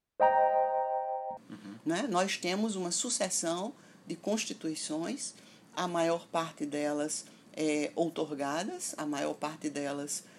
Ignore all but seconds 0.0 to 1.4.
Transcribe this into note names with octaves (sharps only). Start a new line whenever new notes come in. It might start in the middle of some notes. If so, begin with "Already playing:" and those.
C5 D#5 G5 A#5